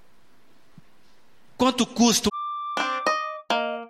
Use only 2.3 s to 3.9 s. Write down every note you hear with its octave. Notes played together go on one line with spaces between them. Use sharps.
D6
C4 D4
D#5
A#3 D#5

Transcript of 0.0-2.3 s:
Quanto custa